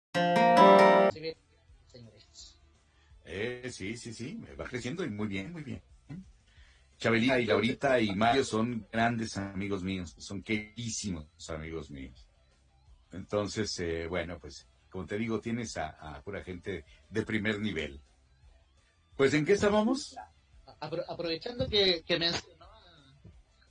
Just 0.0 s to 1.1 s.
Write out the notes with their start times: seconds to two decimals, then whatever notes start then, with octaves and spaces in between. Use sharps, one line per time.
0.15 F3
0.36 A#3
0.57 G3 E4
0.79 A#4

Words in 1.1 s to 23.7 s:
Sí, bien, señores. Eh, sí, sí, sí. Me va creciendo y muy bien, muy bien. Chabelita y Laurita y Mario son grandes amigos míos. Son queridísimos amigos míos. Entonces, eh, bueno, pues, como te digo, tienes a, pura gente de primer nivel. Pues, ¿en qué estábamos? Apro- aprovechando que, que mencionó.